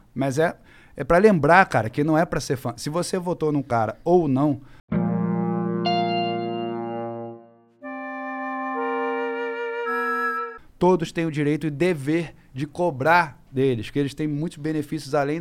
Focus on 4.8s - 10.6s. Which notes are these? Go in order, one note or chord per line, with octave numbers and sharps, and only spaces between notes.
A#2 F3 G3 G#3
F5
C4 D5
A#4
B3 E6 G#6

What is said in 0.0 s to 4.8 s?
Mas é, é para lembrar, cara, que não é para ser fã. Se você votou num cara ou não,